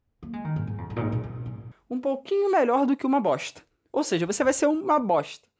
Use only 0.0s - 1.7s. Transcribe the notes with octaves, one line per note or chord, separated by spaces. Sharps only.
A#3
G#3
D#3
G#2
G#2
F2
G#2
A#2
G#2
A#2
C#3
G#2